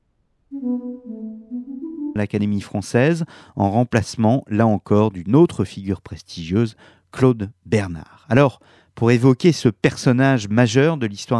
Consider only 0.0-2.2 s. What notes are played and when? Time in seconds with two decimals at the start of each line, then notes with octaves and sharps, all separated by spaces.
0.51 C#4
0.61 B3
1.06 A3
1.50 B3
1.66 C#4
1.82 E4
1.96 D4